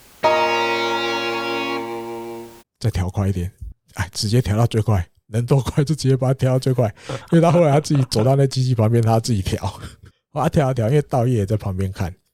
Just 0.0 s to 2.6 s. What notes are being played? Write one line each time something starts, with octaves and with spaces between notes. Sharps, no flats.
A#2 C#4 D#5 A#5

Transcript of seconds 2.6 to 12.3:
再调快一点，哎，直接调到最快，能多快就直接把它调到最快。因为他后来他自己走到那机器旁边，他自己调，哇，调啊调，因为道业也在旁边看，